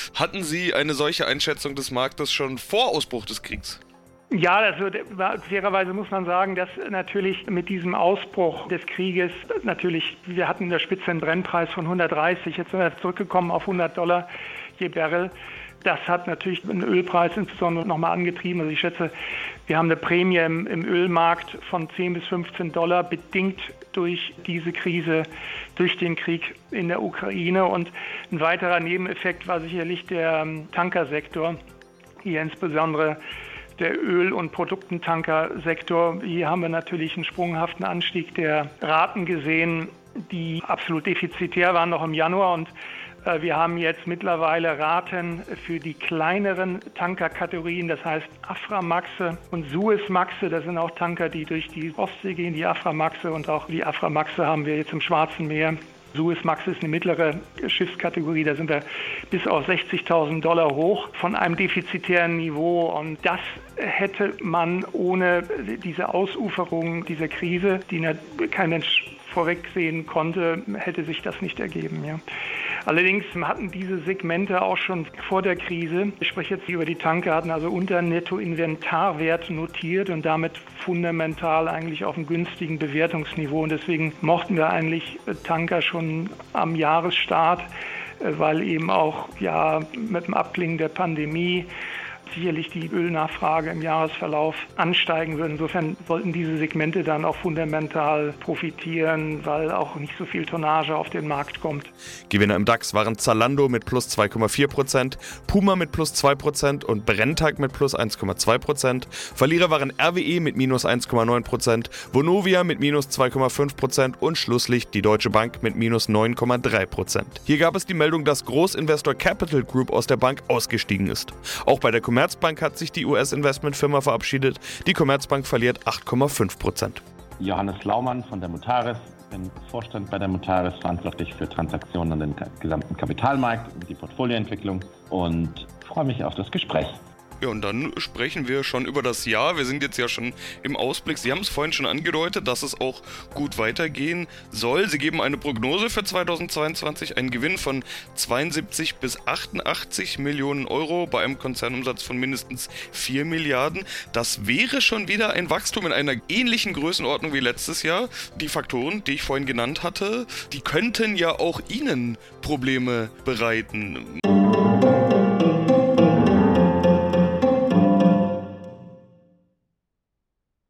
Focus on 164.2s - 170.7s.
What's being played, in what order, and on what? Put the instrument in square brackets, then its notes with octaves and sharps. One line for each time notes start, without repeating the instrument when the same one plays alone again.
[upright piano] G2 [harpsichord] G3
[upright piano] A2
[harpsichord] G3
[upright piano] A#2
C3
[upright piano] A#2 [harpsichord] C4
[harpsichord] G3
E3
C4
[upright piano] A#2 [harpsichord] E3
[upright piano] E2
[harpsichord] G3
[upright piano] F2
[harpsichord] F3
F3
F3
C4
[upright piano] G2 [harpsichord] F3
[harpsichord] F3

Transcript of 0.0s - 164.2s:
hatten Sie eine solche Einschätzung des Marktes schon vor Ausbruch des Kriegs. Ja, also fairerweise muss man sagen, dass natürlich mit diesem Ausbruch des Krieges natürlich, wir hatten in der Spitze einen Brennpreis von 130, jetzt sind wir zurückgekommen auf 100 Dollar je Barrel. Das hat natürlich den Ölpreis insbesondere nochmal angetrieben. Also ich schätze, wir haben eine Prämie im, im, Ölmarkt von 10 bis 15 Dollar, bedingt durch diese Krise, durch den Krieg in der Ukraine. Und ein weiterer Nebeneffekt war sicherlich der ähm, Tankersektor, hier insbesondere der Öl- und Produktentankersektor. Hier haben wir natürlich einen sprunghaften Anstieg der Raten gesehen, die absolut defizitär waren noch im Januar und wir haben jetzt mittlerweile Raten für die kleineren Tankerkategorien, das heißt Aframaxe und Suezmaxe. Das sind auch Tanker, die durch die Ostsee gehen, die Aframaxe und auch die Aframaxe haben wir jetzt im Schwarzen Meer. Suezmax ist eine mittlere Schiffskategorie, da sind wir bis auf 60.000 Dollar hoch von einem defizitären Niveau. Und das hätte man ohne diese Ausuferung dieser Krise, die kein Mensch vorwegsehen konnte, hätte sich das nicht ergeben. Ja. Allerdings hatten diese Segmente auch schon vor der Krise, ich spreche jetzt über die Tanker, hatten also unter Nettoinventarwert notiert und damit fundamental eigentlich auf einem günstigen Bewertungsniveau. Und deswegen mochten wir eigentlich Tanker schon am Jahresstart, äh, weil eben auch ja mit dem Abklingen der Pandemie sicherlich die Ölnachfrage im Jahresverlauf ansteigen wird. Insofern sollten diese Segmente dann auch fundamental profitieren, weil auch nicht so viel Tonnage auf den Markt kommt. Gewinner im DAX waren Zalando mit plus 2,4 Prozent, Puma mit plus 2 Prozent und Brenntag mit plus 1,2 Prozent. Verlierer waren RWE mit minus 1,9 Prozent, Vonovia mit minus 2,5 Prozent und schlusslich die Deutsche Bank mit minus 9,3 Prozent. Hier gab es die Meldung, dass Großinvestor Capital Group aus der Bank ausgestiegen ist. Auch bei der Commerz Commerzbank hat sich die US-Investmentfirma verabschiedet. Die Commerzbank verliert 8,5 Prozent. Johannes Laumann von der Mutaris, bin Vorstand bei der Mutaris, verantwortlich für Transaktionen an den gesamten Kapitalmarkt und die Portfolioentwicklung und freue mich auf das Gespräch. Ja, und dann sprechen wir schon über das Jahr. Wir sind jetzt ja schon im Ausblick. Sie haben es vorhin schon angedeutet, dass es auch gut weitergehen soll. Sie geben eine Prognose für 2022, einen Gewinn von 72 bis 88 Millionen Euro bei einem Konzernumsatz von mindestens 4 Milliarden. Das wäre schon wieder ein Wachstum in einer ähnlichen Größenordnung wie letztes Jahr. Die Faktoren, die ich vorhin genannt hatte, die könnten ja auch Ihnen Probleme bereiten.